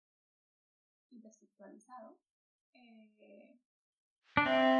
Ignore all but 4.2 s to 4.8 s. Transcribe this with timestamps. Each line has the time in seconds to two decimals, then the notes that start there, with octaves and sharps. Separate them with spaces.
4.37 D4
4.46 C4 E5